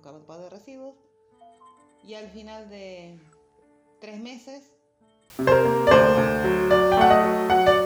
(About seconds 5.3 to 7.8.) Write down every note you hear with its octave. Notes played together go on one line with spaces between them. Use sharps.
C3
C5
A#4
A#3
D5
D2 C5
D2
F#3
F#3 D5
G5
A3 F#5
D#5
F#3
F#3 F#5
D5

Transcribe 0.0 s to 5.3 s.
capa de residuos. Y al final de tres meses,